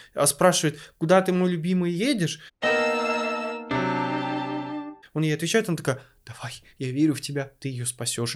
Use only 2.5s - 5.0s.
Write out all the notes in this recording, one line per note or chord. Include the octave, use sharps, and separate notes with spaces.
A#3 B3 D#4 D#5 G5 A5 E6
C3 F#3 D4 G4 A5